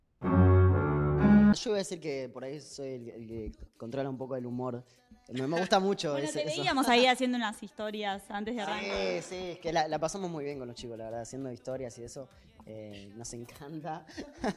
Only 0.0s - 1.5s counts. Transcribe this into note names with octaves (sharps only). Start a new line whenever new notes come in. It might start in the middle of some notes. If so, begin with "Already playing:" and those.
F#2
D2
G#3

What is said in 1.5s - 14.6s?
yo voy a decir que por ahí soy el, el que controla un poco el humor. Me, me gusta mucho Bueno, ese- te eso. veíamos ahí haciendo unas historias antes de arrancar. Sí, sí, es que la, la pasamos muy bien con los chicos, la verdad, haciendo historias y eso. eh, nos encanta.